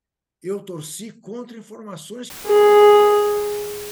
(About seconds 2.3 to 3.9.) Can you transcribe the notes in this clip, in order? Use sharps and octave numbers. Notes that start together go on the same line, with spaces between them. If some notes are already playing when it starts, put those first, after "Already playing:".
G#4